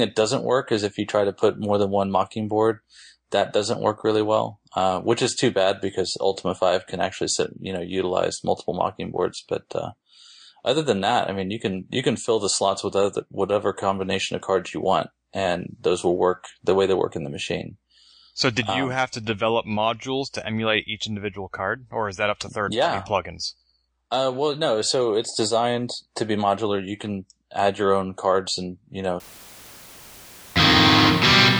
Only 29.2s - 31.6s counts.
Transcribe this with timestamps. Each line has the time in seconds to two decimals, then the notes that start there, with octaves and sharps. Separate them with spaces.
30.57 F2 D#3
31.23 B2 G3